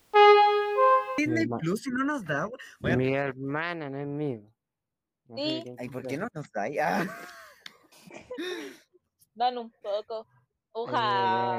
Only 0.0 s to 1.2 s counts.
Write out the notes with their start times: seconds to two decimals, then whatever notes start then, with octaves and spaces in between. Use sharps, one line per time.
0.15 G#4
0.77 C5